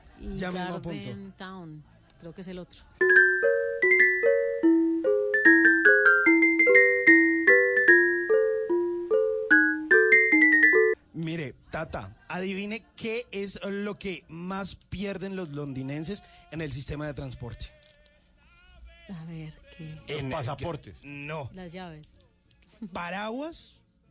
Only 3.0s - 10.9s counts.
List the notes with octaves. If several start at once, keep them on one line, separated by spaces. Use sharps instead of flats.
F#4 A6
G#6
G6 A6
A#4 C#5
F#4 B6
C7
A6 B6
A#4 C#5
E4
G#4 C5
A6
E4 G#6 A#6
G6 A6
G#4 C5 F#6 G#6
F6 G6
E4 C7
C7
C7
G4 B4
A#6 C7
E4 A#6 C7
G4 B4 A6 B6
A6
F4 G#6 A#6
A4 C5
F4
A4 C5
D#4 F#6 G#6
F#4 A4 G6 A6
A#6 C7
D#4 C7
B6
A#6
A6 B6
F#4 A4